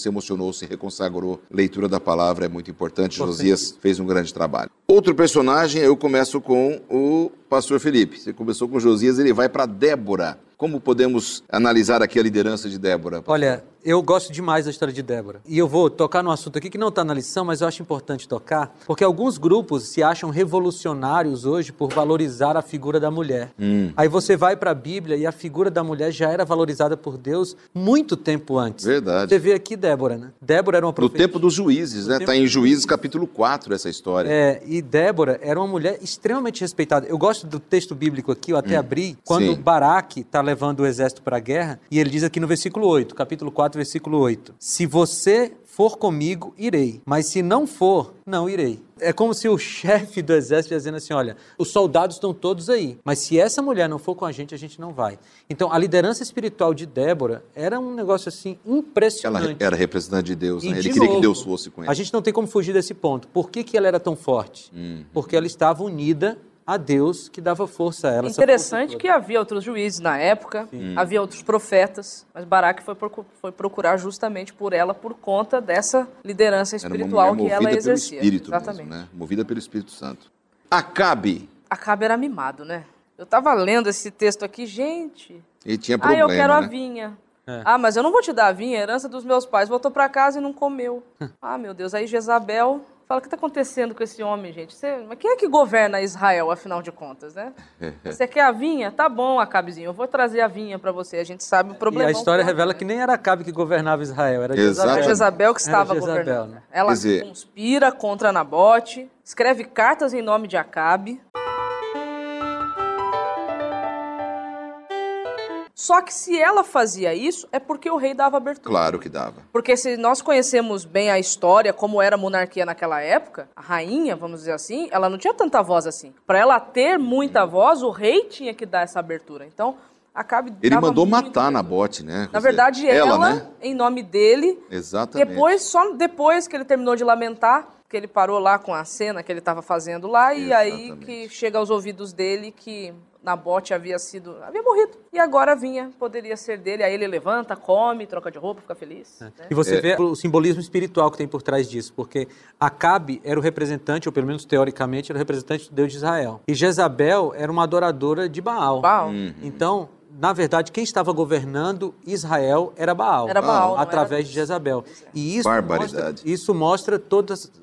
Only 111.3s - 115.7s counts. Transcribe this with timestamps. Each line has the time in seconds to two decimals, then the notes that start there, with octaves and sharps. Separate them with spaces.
111.35 B4 A5 D6
111.47 B5 E6
111.58 A5 D6
111.70 B4
111.82 A4
111.95 D4
112.41 E6
112.60 E6
112.77 G4 E6
112.98 B5 E6
113.12 A4 D5 G5
113.24 B4
113.37 E4
113.48 D4 E5
113.60 D5
113.71 D5 G5
113.83 D4 E5 A5
114.19 D5 G5
114.90 G4
115.25 B4 E5
115.38 A4
115.49 E4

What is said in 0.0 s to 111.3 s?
se emocionou, se reconsagrou. Leitura da palavra é muito importante. Josias fez um grande trabalho. Outro personagem, eu começo com o pastor Felipe. Você começou com Josias, ele vai para Débora. Como podemos analisar aqui a liderança de Débora? Olha, eu gosto demais da história de Débora. E eu vou tocar num assunto aqui que não está na lição, mas eu acho importante tocar, porque alguns grupos se acham revolucionários hoje por valorizar a figura da mulher. Hum. Aí você vai para a Bíblia e a figura da mulher já era valorizada por Deus muito tempo antes. Verdade. Você vê aqui Débora, né? Débora era uma profetisa. No tempo dos juízes, né? Está em Juízes capítulo 4 essa história. É, e Débora era uma mulher extremamente respeitada. Eu gosto do texto bíblico aqui, eu até hum. abri, quando Sim. Baraque está levando o exército para a guerra, e ele diz aqui no versículo 8, capítulo 4, versículo 8: Se você for comigo, irei, mas se não for, não irei. É como se o chefe do exército dizendo assim: olha, os soldados estão todos aí, mas se essa mulher não for com a gente, a gente não vai. Então, a liderança espiritual de Débora era um negócio assim impressionante. Ela era representante de Deus, né? Ele de queria novo, que Deus fosse com ela. A gente não tem como fugir desse ponto. Por que, que ela era tão forte? Hum. Porque ela estava unida a Deus que dava força a ela. Interessante que havia outros juízes na época, Sim. havia outros profetas, mas Baraque foi, foi procurar justamente por ela por conta dessa liderança espiritual que ela exercia. Pelo Espírito Exatamente. Mesmo, né? Movida pelo Espírito Santo. Acabe. Acabe era mimado, né? Eu estava lendo esse texto aqui, gente. Ele tinha problema, Ah, eu quero né? a vinha. É. Ah, mas eu não vou te dar a vinha, a herança dos meus pais. Voltou para casa e não comeu. ah, meu Deus. Aí Jezabel Fala, o que está acontecendo com esse homem, gente? Você, mas quem é que governa Israel, afinal de contas, né? Você quer a vinha? Tá bom, Acabezinho, eu vou trazer a vinha para você. A gente sabe o problema. E a história revela que nem era Acabe que governava Israel, era Jezabel. Era Jezabel que estava Jezabel, governando. Né? Ela dizer... conspira contra Nabote, escreve cartas em nome de Acabe,